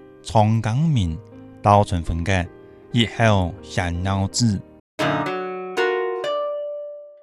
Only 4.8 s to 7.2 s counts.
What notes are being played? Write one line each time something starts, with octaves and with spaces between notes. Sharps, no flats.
F#2 A#2 D3 D#4
F#3
F4 F#4 A#4
D5